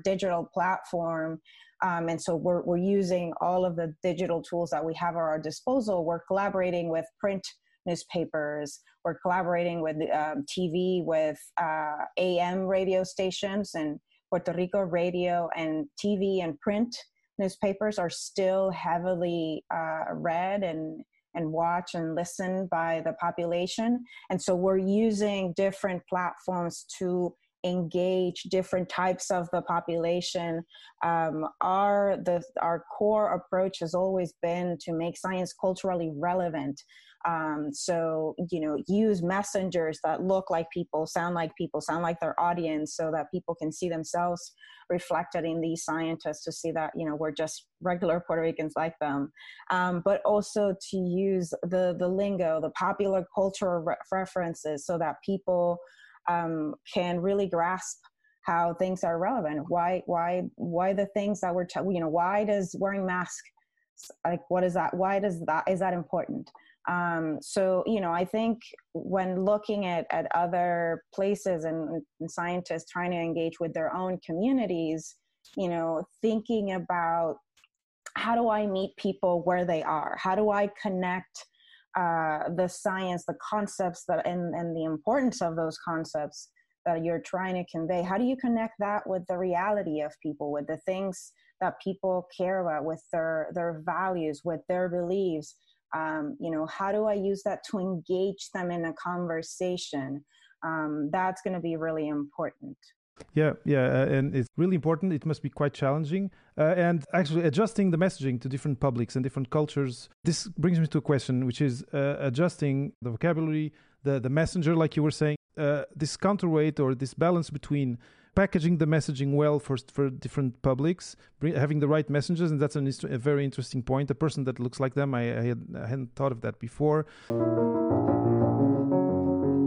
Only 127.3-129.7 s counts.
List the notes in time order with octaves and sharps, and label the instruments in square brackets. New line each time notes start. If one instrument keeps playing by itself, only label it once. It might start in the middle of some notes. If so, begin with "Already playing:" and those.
Already playing: [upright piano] A#2
E4
A#3
E4
A#1
A#1
A#2
A#1
C#3
C#3
F#3
F#2
F#3
C#3